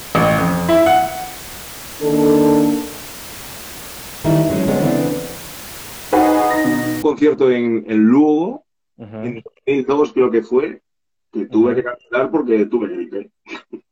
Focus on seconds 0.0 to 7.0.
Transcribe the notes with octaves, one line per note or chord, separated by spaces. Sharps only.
A1
F2
E4
F#5
D#3 A#3 D4 A4
D#3 E3 G3 A3 D#4 E4
F#3 G#3 C#4
D3 F3 F#3 G#3 B3 C#5
C#3 E3 A3 B3 C4 D4
D#4 F#4 G#4 B4
A#6
B2